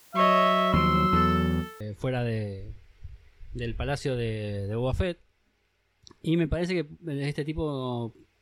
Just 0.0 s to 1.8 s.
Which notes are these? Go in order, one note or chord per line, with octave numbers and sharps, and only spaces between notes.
F#3 C#5 D#5 E5
D#2 F3 C6 E6
E2 A4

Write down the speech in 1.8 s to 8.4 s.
fuera de, del palacio de, de Boba. Y me parece que este tipo